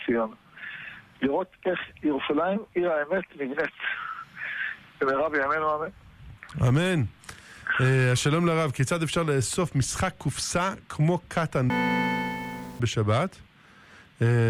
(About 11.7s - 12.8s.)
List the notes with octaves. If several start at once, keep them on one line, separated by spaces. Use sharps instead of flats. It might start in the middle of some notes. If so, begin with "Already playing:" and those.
Already playing: C3 F#3 B3 A4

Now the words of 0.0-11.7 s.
ציון. לראות איך ירושלים, עיר האמת, נבנית. במהרה בימינו אמן. אמן. אה, שלום לרב, כיצד אפשר לאסוף משחק קופסה כמו קטן